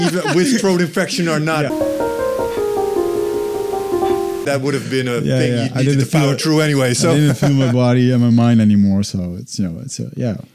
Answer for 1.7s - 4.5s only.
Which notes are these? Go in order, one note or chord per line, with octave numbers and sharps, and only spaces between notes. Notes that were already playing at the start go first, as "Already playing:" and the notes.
Already playing: D#4 F4
C#5
A#4
C5
A#4
G#4
G4
F4
G#4
G#4
G4
G4
F4
G4
F4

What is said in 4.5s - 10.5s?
that would have been a Yeah, thing yeah. you I needed didn't to power through anyway. So I didn't feel my body and my mind anymore. So it's you know it's uh, yeah.